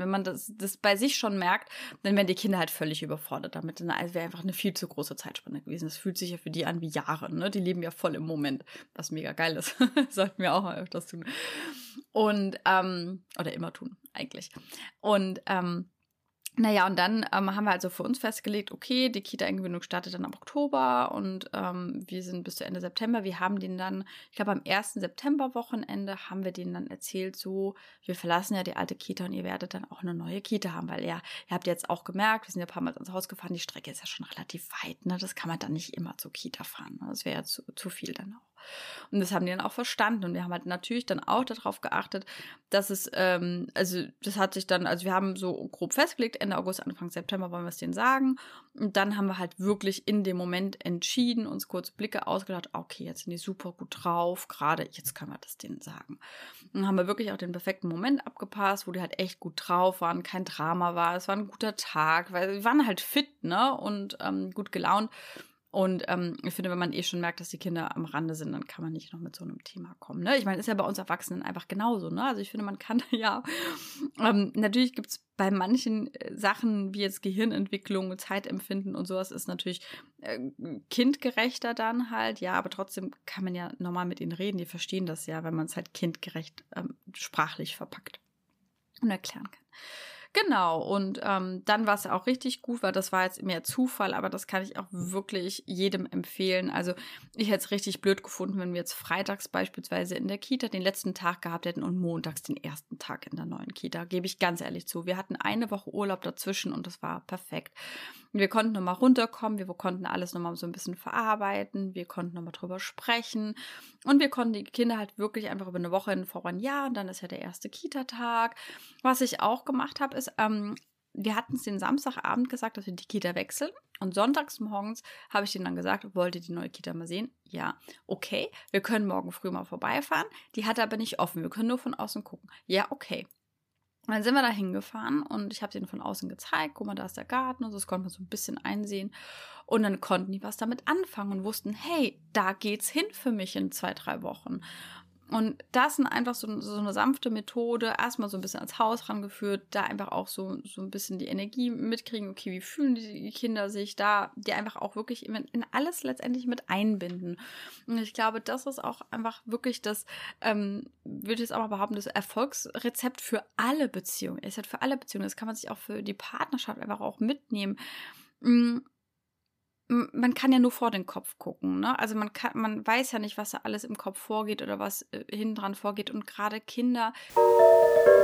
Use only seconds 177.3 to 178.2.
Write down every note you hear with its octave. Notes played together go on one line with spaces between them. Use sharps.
F#4 A#4 D5 A#5
E5
D#5
D#5
G4 B4 D5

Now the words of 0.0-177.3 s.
Wenn man das, das bei sich schon merkt, dann werden die Kinder halt völlig überfordert damit. Dann wäre einfach eine viel zu große Zeitspanne gewesen. Das fühlt sich ja für die an wie Jahre, ne? Die leben ja voll im Moment, was mega geil ist. Sollten wir auch mal öfters tun. Und, ähm, oder immer tun, eigentlich. Und, ähm, naja, und dann ähm, haben wir also für uns festgelegt, okay, die Kita-Eingewöhnung startet dann am Oktober und ähm, wir sind bis zu Ende September. Wir haben den dann, ich glaube am 1. September-Wochenende haben wir denen dann erzählt, so, wir verlassen ja die alte Kita und ihr werdet dann auch eine neue Kita haben, weil ja, ihr habt jetzt auch gemerkt, wir sind ja ein paar Mal ins Haus gefahren, die Strecke ist ja schon relativ weit, ne? Das kann man dann nicht immer zur Kita fahren. Ne? Das wäre ja zu, zu viel dann auch. Und das haben die dann auch verstanden. Und wir haben halt natürlich dann auch darauf geachtet, dass es, ähm, also das hat sich dann, also wir haben so grob festgelegt, Ende August, Anfang September wollen wir es denen sagen. Und dann haben wir halt wirklich in dem Moment entschieden, uns kurz Blicke ausgedacht, okay, jetzt sind die super gut drauf, gerade jetzt können wir das denen sagen. Und dann haben wir wirklich auch den perfekten Moment abgepasst, wo die halt echt gut drauf waren, kein Drama war, es war ein guter Tag, weil wir waren halt fit, ne, und ähm, gut gelaunt. Und ähm, ich finde, wenn man eh schon merkt, dass die Kinder am Rande sind, dann kann man nicht noch mit so einem Thema kommen. Ne? Ich meine, ist ja bei uns Erwachsenen einfach genauso. Ne? Also ich finde, man kann ja, ähm, natürlich gibt's bei manchen äh, Sachen wie jetzt Gehirnentwicklung, Zeitempfinden und sowas ist natürlich äh, kindgerechter dann halt, ja, aber trotzdem kann man ja normal mit ihnen reden, die verstehen das ja, wenn man es halt kindgerecht ähm, sprachlich verpackt und erklären kann. Genau, und ähm, dann war es auch richtig gut, weil das war jetzt mehr Zufall, aber das kann ich auch wirklich jedem empfehlen. Also ich hätte es richtig blöd gefunden, wenn wir jetzt freitags beispielsweise in der Kita den letzten Tag gehabt hätten und montags den ersten Tag in der neuen Kita, gebe ich ganz ehrlich zu. Wir hatten eine Woche Urlaub dazwischen und das war perfekt. Wir konnten nochmal runterkommen, wir konnten alles nochmal so ein bisschen verarbeiten, wir konnten nochmal drüber sprechen und wir konnten die Kinder halt wirklich einfach über eine Woche in voran, ja, und dann ist ja der erste Kita-Tag. Was ich auch gemacht habe, ist, ähm, wir hatten es den Samstagabend gesagt, dass wir die Kita wechseln. Und sonntags morgens habe ich denen dann gesagt, wollt ihr die neue Kita mal sehen? Ja. Okay, wir können morgen früh mal vorbeifahren. Die hat aber nicht offen. Wir können nur von außen gucken. Ja, okay. Und dann sind wir da hingefahren und ich habe denen von außen gezeigt, guck mal, da ist der Garten und so, das konnte man so ein bisschen einsehen. Und dann konnten die was damit anfangen und wussten, hey, da geht's hin für mich in zwei, drei Wochen. Und das sind einfach so, so eine sanfte Methode, erstmal so ein bisschen als Haus rangeführt, da einfach auch so, so ein bisschen die Energie mitkriegen, okay, wie fühlen die Kinder sich da, die einfach auch wirklich in, in alles letztendlich mit einbinden. Und ich glaube, das ist auch einfach wirklich das, ähm, würde ich jetzt auch behaupten, das Erfolgsrezept für alle Beziehungen. Es hat für alle Beziehungen, das kann man sich auch für die Partnerschaft einfach auch mitnehmen mm, man kann ja nur vor den Kopf gucken, ne? Also man kann, man weiß ja nicht, was da alles im Kopf vorgeht oder was äh, hinten dran vorgeht. Und gerade Kinder,